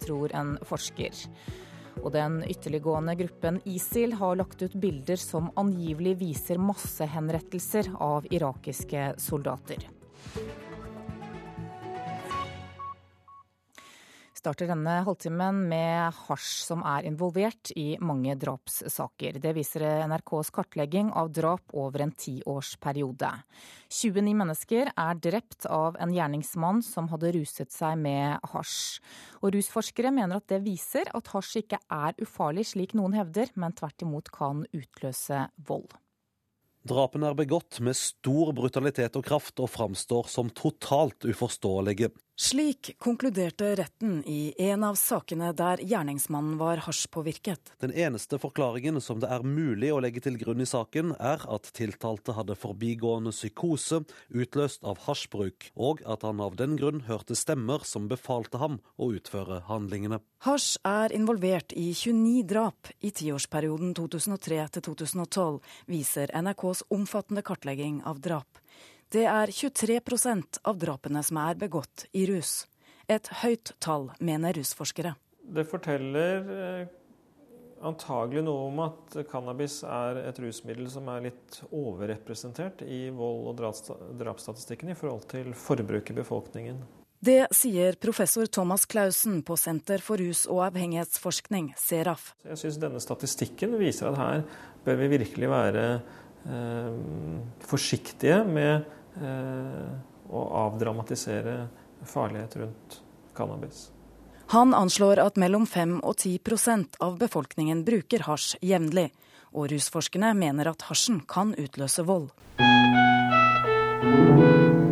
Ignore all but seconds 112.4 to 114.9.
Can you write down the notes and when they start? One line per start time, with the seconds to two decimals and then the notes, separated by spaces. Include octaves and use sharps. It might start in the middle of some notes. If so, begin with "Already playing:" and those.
112.59 B2 G#5
112.95 F#5
113.31 E5
113.66 A4
114.02 B2 A4
114.11 C#3
114.20 E3
114.29 D3
114.38 E3 B4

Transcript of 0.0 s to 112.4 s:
tror en forsker. Og den ytterliggående gruppen ISIL har lagt ut bilder som angivelig viser massehenrettelser av irakiske soldater. Starter denne halvtimen med hasj som er involvert i mange drapssaker. Det viser NRKs kartlegging av drap over en tiårsperiode. 29 mennesker er drept av en gjerningsmann som hadde ruset seg med hasj. Og rusforskere mener at det viser at hasj ikke er ufarlig, slik noen hevder, men tvert imot kan utløse vold. Drapene er begått med stor brutalitet og kraft og framstår som totalt uforståelige. Slik konkluderte retten i en av sakene der gjerningsmannen var hasjpåvirket. Den eneste forklaringen som det er mulig å legge til grunn i saken, er at tiltalte hadde forbigående psykose utløst av hasjbruk, og at han av den grunn hørte stemmer som befalte ham å utføre handlingene. Hasj er involvert i 29 drap i tiårsperioden 2003 til 2012, viser NRKs omfattende kartlegging av drap. Det er 23% av drapene som er begått i rus. Et høyt tall, mener rusforskere. Det forteller eh, antagelig noe om at cannabis er et rusmiddel som er litt overrepresentert i vold- og drapsstatistikken i forhold til forbruk i befolkningen. Det sier professor Thomas Clausen på Senter for rus- og avhengighetsforskning, SERAF. Jeg syns denne statistikken viser at her bør vi virkelig være forsiktige med å avdramatisere farlighet rundt cannabis. Han anslår at mellom 5 og 10% av befolkningen bruker hasj jevnlig. Og rusforskerne mener at hasjen kan utløse vold.